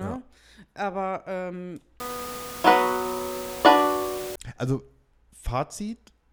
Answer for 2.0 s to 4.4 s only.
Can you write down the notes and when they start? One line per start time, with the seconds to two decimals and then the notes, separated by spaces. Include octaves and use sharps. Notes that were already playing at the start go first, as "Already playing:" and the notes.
Already playing: B3
2.64 F#3 B3 F#4 B4
3.65 D4 F#4 B4 D5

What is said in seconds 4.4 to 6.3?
Also, Fazit,